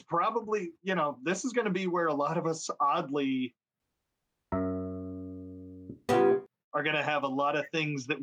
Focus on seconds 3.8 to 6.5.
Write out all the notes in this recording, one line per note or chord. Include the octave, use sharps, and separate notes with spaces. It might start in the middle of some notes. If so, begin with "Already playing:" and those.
F#2 E5 A#5
C#3 B3 F4 G4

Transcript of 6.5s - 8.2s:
are going to have a lot of things that